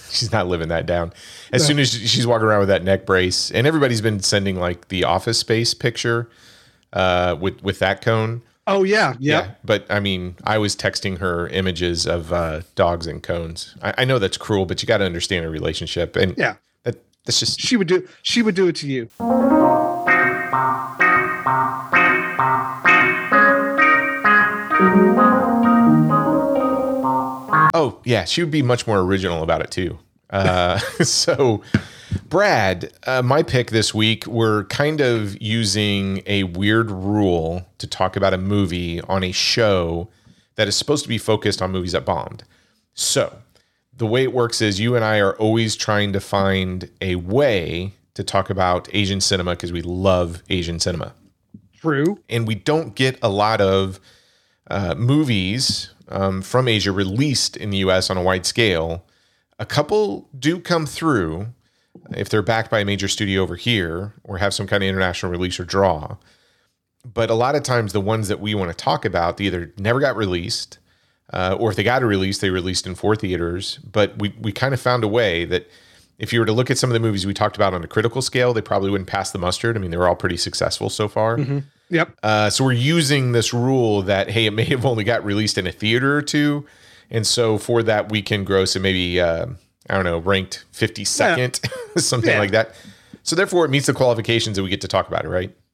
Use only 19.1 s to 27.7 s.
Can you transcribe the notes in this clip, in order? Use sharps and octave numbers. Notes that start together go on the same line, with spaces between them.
A#3
C4
C#4
D#4
C3 F4
F3 C4 D#4 F#4
C3
F3 C4 D#4 F#4
C3
F3 C4 D#4 F#4
C3
F3 C4 D#4 F#4
G#3 C#4
D#4 A#4
G#3
D#4 A#4
F#3
G#3
A#3
G#3 C4
C4
A#3
A#3 D#4 A#4
D#3
G#3 C#4
D#4
C#4
C4 D#4 A#4
C#4
C4
C3
D#3 G#3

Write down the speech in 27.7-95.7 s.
Oh yeah, she would be much more original about it too. Uh, so, Brad, uh, my pick this week, we're kind of using a weird rule to talk about a movie on a show that is supposed to be focused on movies that bombed. So the way it works is you and I are always trying to find a way to talk about Asian cinema because we love Asian cinema. True. And we don't get a lot of uh, movies um, from Asia released in the US on a wide scale. A couple do come through if they're backed by a major studio over here or have some kind of international release or draw. But a lot of times, the ones that we want to talk about, they either never got released uh, or if they got a release, they released in four theaters. But we we kind of found a way that if you were to look at some of the movies we talked about on a critical scale, they probably wouldn't pass the mustard. I mean, they were all pretty successful so far. Mm-hmm. Yep. Uh, so we're using this rule that hey, it may have only got released in a theater or two, and so for that we can gross and maybe uh, I don't know ranked fifty second, yeah. something yeah. like that. So therefore, it meets the qualifications that we get to talk about it, right?